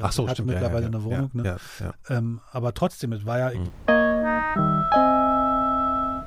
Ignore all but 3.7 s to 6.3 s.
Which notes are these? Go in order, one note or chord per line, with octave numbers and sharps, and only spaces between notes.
A#3 C#5 D#5 G#6
D#4
D#3 G3 E5
C4 D#5 G#5